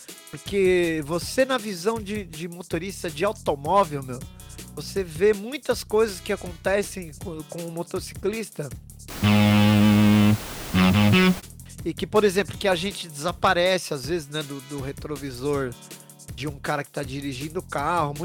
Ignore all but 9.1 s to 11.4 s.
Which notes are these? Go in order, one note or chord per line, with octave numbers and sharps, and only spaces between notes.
G#2
F#2
G#2
F#3